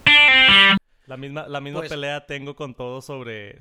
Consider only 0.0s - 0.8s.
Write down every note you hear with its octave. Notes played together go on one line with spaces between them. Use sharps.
D4
C4
G3